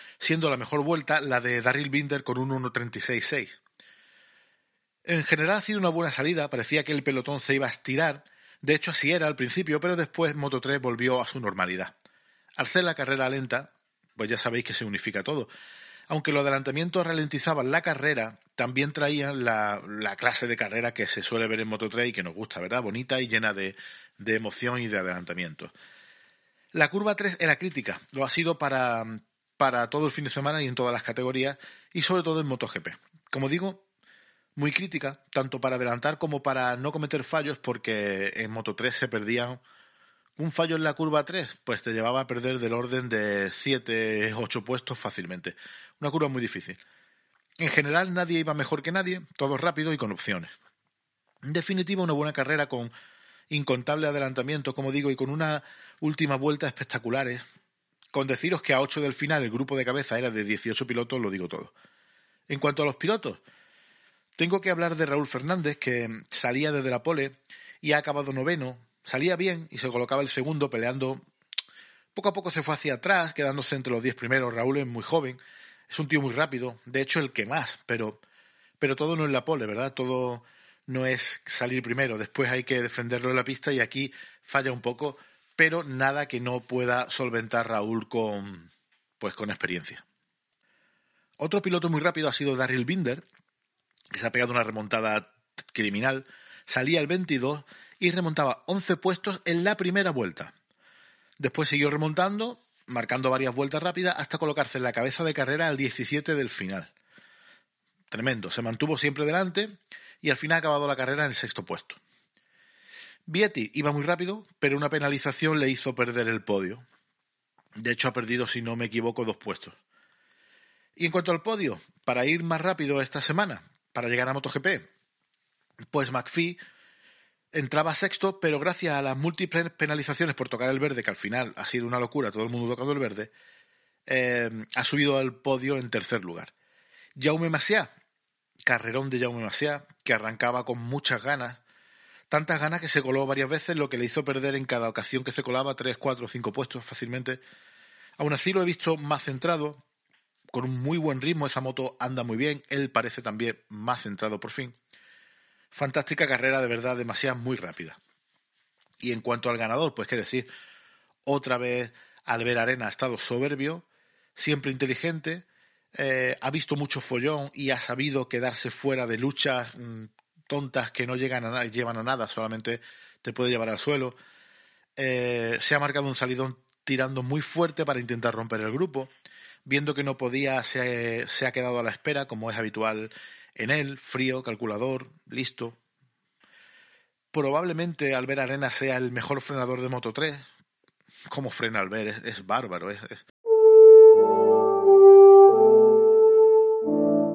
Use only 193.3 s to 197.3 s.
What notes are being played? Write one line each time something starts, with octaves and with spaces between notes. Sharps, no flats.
A4
A2 G3 A4
G4
G4
B2 A3 A4
A2 E3 A3 D4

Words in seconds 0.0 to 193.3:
siendo la mejor vuelta la de Daryl Binder con un 1.36.6. En general ha sido una buena salida, parecía que el pelotón se iba a estirar de hecho, así era al principio, pero después Moto 3 volvió a su normalidad. Al ser la carrera lenta, pues ya sabéis que se unifica todo. Aunque los adelantamientos ralentizaban la carrera, también traían la, clase de carrera que se suele ver en Moto 3 y que nos gusta, ¿verdad? Bonita y llena de, emoción y de adelantamientos. La curva 3 era crítica, lo ha sido para, para todo el fin de semana y en todas las categorías, y sobre todo en MotoGP. Como digo, muy crítica, tanto para adelantar como para no cometer fallos, porque en Moto 3 se perdían un fallo en la curva 3, pues te llevaba a perder del orden de 7, 8 puestos fácilmente. Una curva muy difícil. En general nadie iba mejor que nadie, todo rápido y con opciones. En definitiva, una buena carrera con incontable adelantamiento, como digo, y con una última vuelta espectaculares. Con deciros que a 8 del final el grupo de cabeza era de 18 pilotos, lo digo todo. En cuanto a los pilotos, tengo que hablar de Raúl Fernández, que salía desde la pole y ha acabado noveno. Salía bien y se colocaba el segundo peleando. Poco a poco se fue hacia atrás, quedándose entre los diez primeros. Raúl es muy joven, es un tío muy rápido, de hecho el que más, pero, pero todo no es la pole, ¿verdad? Todo no es salir primero, después hay que defenderlo en la pista y aquí falla un poco, pero nada que no pueda solventar Raúl con, pues con experiencia. Otro piloto muy rápido ha sido Daryl Binder, que se ha pegado una remontada criminal, salía el 22 y remontaba 11 puestos en la primera vuelta. Después siguió remontando, marcando varias vueltas rápidas hasta colocarse en la cabeza de carrera al 17 del final. Tremendo, se mantuvo siempre delante y al final ha acabado la carrera en el sexto puesto. Vietti iba muy rápido, pero una penalización le hizo perder el podio. De hecho, ha perdido, si no me equivoco, dos puestos. Y en cuanto al podio, para ir más rápido esta semana, para llegar a MotoGP? Pues McPhee entraba sexto, pero gracias a las múltiples penalizaciones por tocar el verde, que al final ha sido una locura, todo el mundo tocando el verde, eh, ha subido al podio en tercer lugar. Jaume Masia, carrerón de Jaume Masia, que arrancaba con muchas ganas, Tantas ganas que se coló varias veces, lo que le hizo perder en cada ocasión que se colaba tres, cuatro, cinco puestos fácilmente. Aún así lo he visto más centrado, con un muy buen ritmo, esa moto anda muy bien, él parece también más centrado por fin. Fantástica carrera, de verdad, demasiado muy rápida. Y en cuanto al ganador, pues qué decir, otra vez Albert Arena ha estado soberbio, siempre inteligente, eh, ha visto mucho follón y ha sabido quedarse fuera de luchas mm, tontas que no llegan a llevan a nada, solamente te puede llevar al suelo. Eh, se ha marcado un salidón tirando muy fuerte para intentar romper el grupo. Viendo que no podía, se, se ha quedado a la espera, como es habitual en él, frío, calculador, listo. Probablemente Albert Arena sea el mejor frenador de Moto 3. Cómo frena Albert, es, bárbaro, es,